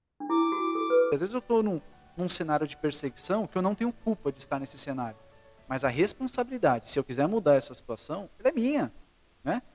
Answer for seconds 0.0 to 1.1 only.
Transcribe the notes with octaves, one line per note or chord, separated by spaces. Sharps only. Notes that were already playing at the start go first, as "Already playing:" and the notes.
D4
E4 D6
F#4
A4 D6
B4